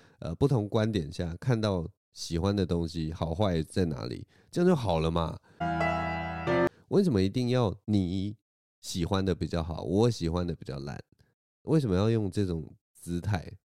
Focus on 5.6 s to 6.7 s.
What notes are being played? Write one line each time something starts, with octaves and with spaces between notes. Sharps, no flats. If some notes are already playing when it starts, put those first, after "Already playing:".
Already playing: E2 E3 G3 F5
E5
C3 F3 D5